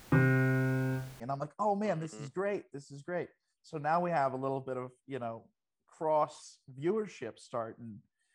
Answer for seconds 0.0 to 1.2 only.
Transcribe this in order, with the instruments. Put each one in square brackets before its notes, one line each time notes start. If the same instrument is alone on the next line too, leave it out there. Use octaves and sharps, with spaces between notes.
[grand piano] C3